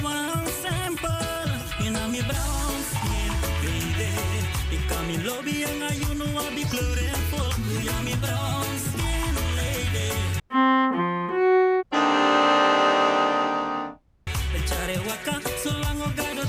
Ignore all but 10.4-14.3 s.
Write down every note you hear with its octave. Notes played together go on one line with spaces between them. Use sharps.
C4
F3
F#4
D#2 D3 G3 C4 D4 D#4